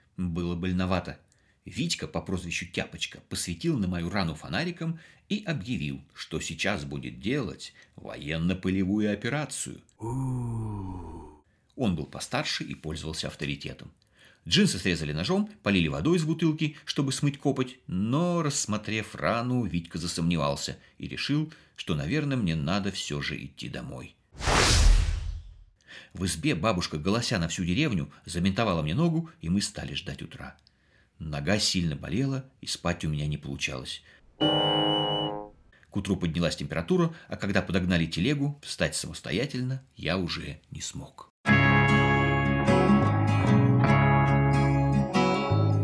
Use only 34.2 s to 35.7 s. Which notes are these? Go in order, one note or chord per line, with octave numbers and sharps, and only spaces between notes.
G1 G#2 D#3 D5 F#7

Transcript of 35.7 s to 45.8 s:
К утру поднялась температура, а когда подогнали телегу, встать самостоятельно я уже не смог.